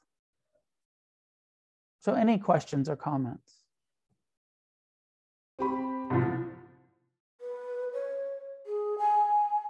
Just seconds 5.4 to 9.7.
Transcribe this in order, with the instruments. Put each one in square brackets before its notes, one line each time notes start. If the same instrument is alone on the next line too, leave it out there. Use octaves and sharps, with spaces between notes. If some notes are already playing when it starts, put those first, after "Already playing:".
[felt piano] C4 G4 B5
[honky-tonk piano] C2 A2 F3
[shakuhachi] B4
C#5
G#4
G#5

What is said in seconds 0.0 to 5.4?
so, any questions or comments?